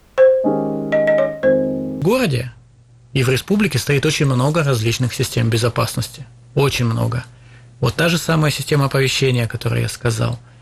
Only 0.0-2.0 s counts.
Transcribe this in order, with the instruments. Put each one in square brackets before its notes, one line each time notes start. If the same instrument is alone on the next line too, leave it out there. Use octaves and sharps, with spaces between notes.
[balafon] C5
[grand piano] D#3 G#3 C#4 G4
[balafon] D#5
D#5
C#5
[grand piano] F2 D#3 G#3 C4 [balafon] C5